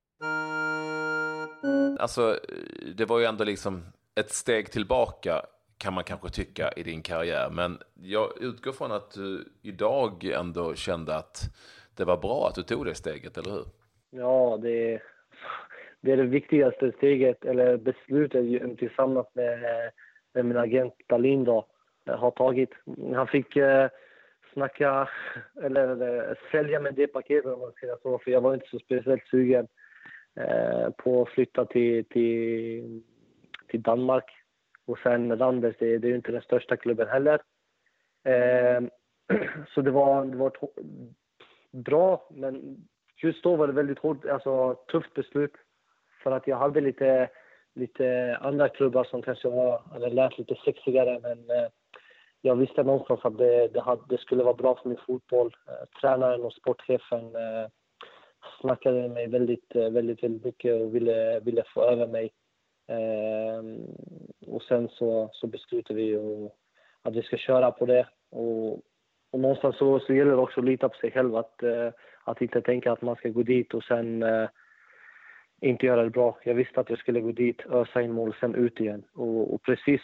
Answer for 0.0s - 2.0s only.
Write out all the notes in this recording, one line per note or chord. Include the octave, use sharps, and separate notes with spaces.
D#3 A#4 F6
C3 C#4 F#6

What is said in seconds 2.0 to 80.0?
alltså, det var ju ändå liksom ett steg tillbaka kan man kanske tycka i din karriär. Men jag utgår från att du idag ändå kände att det var bra att du tog det steget, eller hur? Ja, det det är det viktigaste steget, eller beslutet tillsammans med, med min agent Dalin då, eh, har tagit. Han fick eh, snacka, eller, eller sälja med det paketet om man ska säga så, för jag var inte så speciellt sugen eh, på att flytta till, till, till Danmark. Och sen Randers, det, det är ju inte den största klubben heller. Eh, så det var, det var ett bra, men just då var det väldigt hårt, alltså tufft beslut. För att jag hade lite, lite andra klubbar som kanske var, eller lät lite sexigare men eh, jag visste någonstans att det, det, hade, det, skulle vara bra för min fotboll. Eh, tränaren och sportchefen eh, snackade med mig väldigt, eh, väldigt, väldigt mycket och ville, ville få över mig. Eh, och sen så, så beslutade vi att vi ska köra på det. Och, och någonstans så, så gäller det också att lita på sig själv. Att, eh, att inte tänka att man ska gå dit och sen eh, inte göra det bra. Jag visste att jag skulle gå dit, ösa in mål, sen ut igen. Och, och, precis